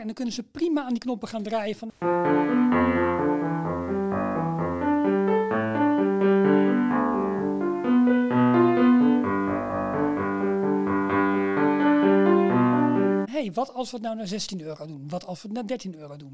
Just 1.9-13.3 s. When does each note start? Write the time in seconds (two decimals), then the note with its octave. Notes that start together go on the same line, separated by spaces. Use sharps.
2.02 F3
2.25 D3
2.49 B3
2.72 F2
2.95 F3
3.19 D3
3.42 E3
3.65 F2
3.88 G3
4.11 G1
4.35 E3
4.58 F2
4.81 D4
5.04 G3
5.28 A4
5.51 A2
5.75 D4
5.98 G3
6.21 G3
6.44 D3
6.67 B3
6.90 D2
7.14 G3
7.38 D3
7.61 F4
7.84 B3
8.07 B4
8.30 B2
8.54 F4
8.77 B3
9.00 D3
9.24 G2
9.47 G1
9.70 G1
9.94 D3
10.17 G2
10.40 G3
10.63 D3
10.87 G2
11.09 G2
11.34 G3
11.57 D3
11.80 D4
12.03 G3
12.26 F4
12.50 B2
12.73 D4
12.95 G3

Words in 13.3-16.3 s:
hé, hey, wat als we het nou naar 16 euro doen? Wat als we het naar 13 euro doen?